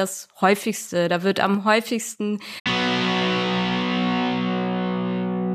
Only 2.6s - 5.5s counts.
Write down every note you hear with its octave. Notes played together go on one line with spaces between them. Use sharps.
F#3 B3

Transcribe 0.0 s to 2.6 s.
das häufigste. Da wird am häufigsten